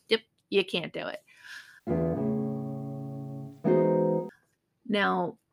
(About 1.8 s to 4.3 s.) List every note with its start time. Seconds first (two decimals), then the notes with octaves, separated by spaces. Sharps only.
1.87 E2 D3 F4 E5
2.16 A2 C#3
3.64 E3 G#3 B3 D#4 F#4 C5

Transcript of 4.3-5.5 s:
Now,